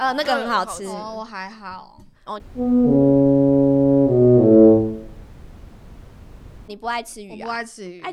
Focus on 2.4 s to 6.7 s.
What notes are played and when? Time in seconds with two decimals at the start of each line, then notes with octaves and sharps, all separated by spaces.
2.57 B3
2.87 C#3
4.07 B2
4.37 A2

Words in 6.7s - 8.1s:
你不爱吃我不鱼啊？爱吃鱼爱。